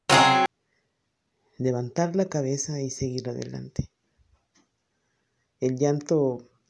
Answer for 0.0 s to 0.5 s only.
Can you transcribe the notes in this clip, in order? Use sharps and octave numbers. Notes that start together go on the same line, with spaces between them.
F#3 C4 F4 G#4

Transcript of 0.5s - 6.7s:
levantar la cabeza y seguir adelante. El llanto